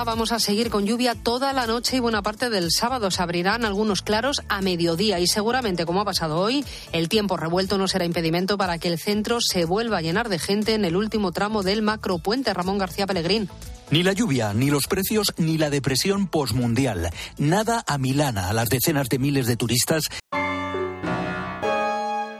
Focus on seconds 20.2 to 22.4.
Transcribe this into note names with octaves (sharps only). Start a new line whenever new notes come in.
F#2 D5 A5 C6 C7 C#7
F#4
F#1 B1 F3 D#4 F#4
A3 C#5 D#5 G#5